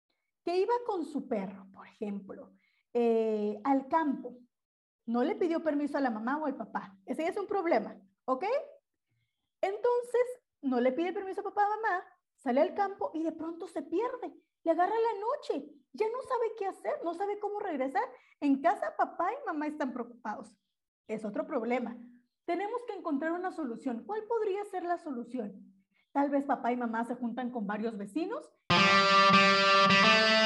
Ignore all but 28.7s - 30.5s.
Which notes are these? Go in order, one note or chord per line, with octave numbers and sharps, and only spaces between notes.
F3
G3
G3
G3
A3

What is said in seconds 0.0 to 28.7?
que iba con su perro, por ejemplo, eh, al campo, no le pidió permiso a la mamá o al papá, ese es un problema, ¿ok? Entonces, no le pide permiso a papá mamá, sale al campo y de pronto se pierde, le agarra la noche, ya no sabe qué hacer, no sabe cómo regresar. En casa papá y mamá están preocupados. Es otro problema. Tenemos que encontrar una solución. ¿Cuál podría ser la solución? Tal vez papá y mamá se juntan con varios vecinos